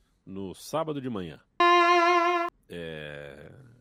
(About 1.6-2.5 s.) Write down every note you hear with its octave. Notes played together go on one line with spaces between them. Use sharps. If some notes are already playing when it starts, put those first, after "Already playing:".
Already playing: F4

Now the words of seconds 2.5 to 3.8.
É,